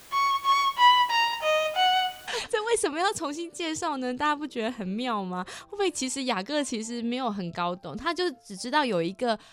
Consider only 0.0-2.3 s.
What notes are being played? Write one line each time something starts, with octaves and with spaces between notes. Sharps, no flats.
C#6
C#6
B5
A#5
D#5
F#5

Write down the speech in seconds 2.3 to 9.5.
这为什么要重新介绍呢？大家不觉得很妙吗？会不会其实雅各其实没有很高懂，他就只知道有一个